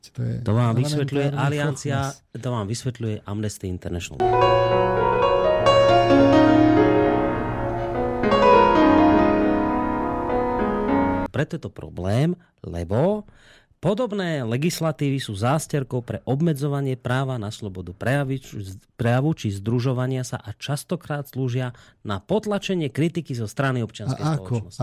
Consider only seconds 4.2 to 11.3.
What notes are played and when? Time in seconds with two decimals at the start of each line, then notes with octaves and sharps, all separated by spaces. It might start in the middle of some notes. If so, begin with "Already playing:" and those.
Already playing: A#2 F#4
4.33 B4
4.41 A#2 C#5
4.71 F#3 B4
4.97 A#4
5.00 A#3 B4
5.13 B4
5.22 C#5
5.30 F#3
5.44 D#5
5.59 A#2
5.66 C#5
5.88 A#2 F4
6.10 C#4
6.17 A#2
6.33 D#4
6.47 A#2
6.54 F4
6.77 F#3 G#4
7.06 B1
7.35 A#2
7.65 F3
7.95 B3
8.23 G#3
8.31 C#5
8.42 B4
8.53 F3 A#4
8.75 D#4
8.82 F#2
8.98 F4
9.12 G#3
9.19 D#4
9.41 B3
9.71 B3
10.00 F3
10.29 B3
10.59 G#3
10.88 F#2